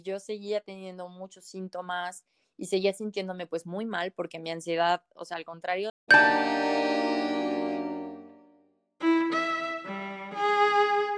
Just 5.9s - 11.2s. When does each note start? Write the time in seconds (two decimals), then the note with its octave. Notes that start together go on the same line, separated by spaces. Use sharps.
6.11 F#2 A#3 D4 D#4 G4 D5 A5 G6
9.00 E4
9.32 E5
9.85 G3
10.34 G#4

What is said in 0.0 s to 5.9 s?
yo seguía teniendo muchos síntomas y seguía sintiéndome pues muy mal porque mi ansiedad, o sea, al contrario